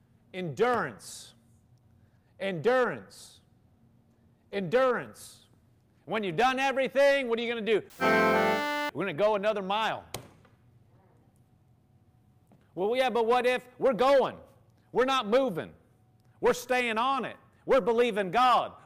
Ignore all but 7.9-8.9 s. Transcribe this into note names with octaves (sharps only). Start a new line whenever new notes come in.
G2 F3 A3 C4
D4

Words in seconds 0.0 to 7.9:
Endurance. Endurance. Endurance. When you've done everything, what are you going to do?